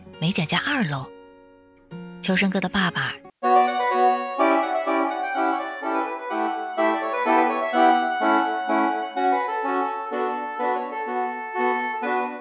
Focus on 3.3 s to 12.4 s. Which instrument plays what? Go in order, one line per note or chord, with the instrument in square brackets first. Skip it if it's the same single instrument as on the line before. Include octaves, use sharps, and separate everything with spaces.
[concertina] B3 F#4 C#5
D5
F#5
B4
B3 F#4 C#5
C#4 E4 G4 D5
E5
F#5
E5
C#4 E4 G4 D5
F#5
G5
C#4 E4 G4 F#5
C#5
D5
C#4 E4 G4 A4
B4
B4
B4
A3 E4 G4 F#5
A3 E4 G4 E5
D5
C#5
B4
B3 E4 G4 A4
B4
C#5
E5
B3 E4 G4 F#5
A3 C#4 E4
A3 C#4 E4
C#4 F#4 F#5
B4
A4
C#4 F#4
B3 D4 F#4 A4
B3 D4 F#4 B4
C#5
A4
B3 F#4
B3 F#4
B3 D4 F#4 B4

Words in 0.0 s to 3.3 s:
梅姐家二楼。秋生哥的爸爸